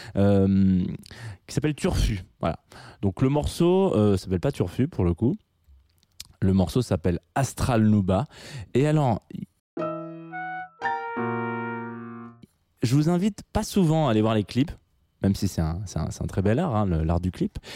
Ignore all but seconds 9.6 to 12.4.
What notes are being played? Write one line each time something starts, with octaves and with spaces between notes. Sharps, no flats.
E3 D#5 E6
F#5
A#4 G5 A#5 A6
A#2 F#4